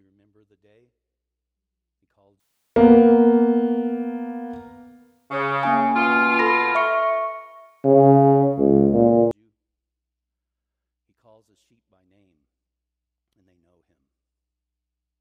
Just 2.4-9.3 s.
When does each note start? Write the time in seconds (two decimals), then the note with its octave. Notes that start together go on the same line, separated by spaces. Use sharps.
2.76 A#3 B3
5.31 C#3
5.63 A#3 C#4 G#5
5.94 B2 F4
6.39 A4 B5 A#6
6.75 E5 C#6 C#7
7.85 C#3
8.59 C#2
8.94 A#2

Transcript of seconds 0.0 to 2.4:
remember the day he called